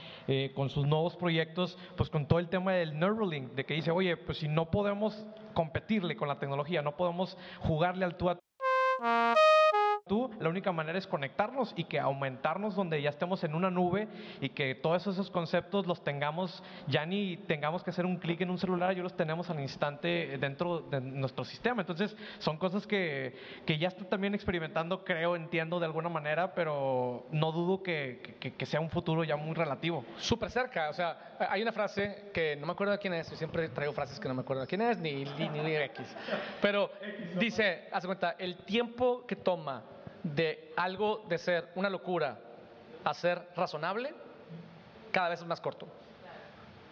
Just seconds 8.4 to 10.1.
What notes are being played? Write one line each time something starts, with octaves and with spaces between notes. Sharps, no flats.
C5
A#3
D#5
G#4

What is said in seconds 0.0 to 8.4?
eh, con sus nuevos proyectos, pues con todo el tema del Neuralink, de que dice, oye, pues si no podemos competirle con la tecnología, no podemos jugarle al tú a